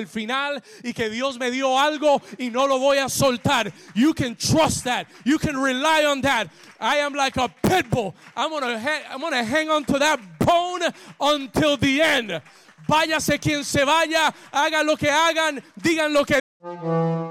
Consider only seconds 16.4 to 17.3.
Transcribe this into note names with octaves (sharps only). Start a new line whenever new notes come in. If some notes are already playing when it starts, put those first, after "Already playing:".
F3
E3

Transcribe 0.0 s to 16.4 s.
el final y que Dios me dio algo y no lo voy a soltar. You can trust that. You can rely on that. I am like a pit bull. I'm gonna, I'm gonna hang on to that bone until the end. Váyase quien se vaya, haga lo que hagan, digan lo que